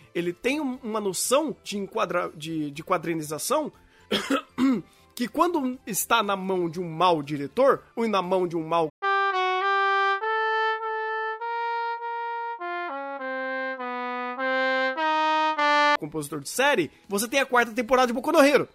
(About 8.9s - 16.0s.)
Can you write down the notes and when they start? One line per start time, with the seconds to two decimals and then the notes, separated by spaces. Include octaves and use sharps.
9.03 G4
9.32 F#4
9.62 G4
10.22 A4
10.81 A4
11.41 A#4
12.00 A#4
12.60 F4
12.90 C#4
13.19 C4
13.79 B3
14.38 C4
14.97 D#4
15.58 D4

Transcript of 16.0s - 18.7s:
compositor de série, você tem a quarta temporada de Boku no Hero.